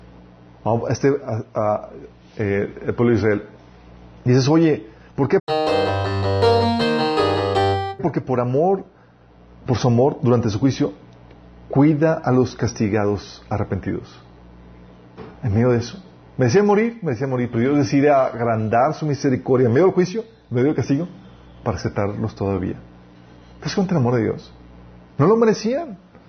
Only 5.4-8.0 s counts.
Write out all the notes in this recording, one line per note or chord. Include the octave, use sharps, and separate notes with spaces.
D#3
G2 C5
G2
G2
G2
A#3 A#4
A#3
D#3 C5
D#3
G2 G#4
G2
G2 G4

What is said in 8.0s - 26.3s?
Porque por amor, por su amor, durante su juicio, cuida a los castigados arrepentidos. En medio de eso. Me decía morir, me decía morir, pero Dios decide agrandar su misericordia en medio del juicio, en medio del castigo, para aceptarlos todavía. ¿Te das cuenta el amor de Dios? No lo merecían,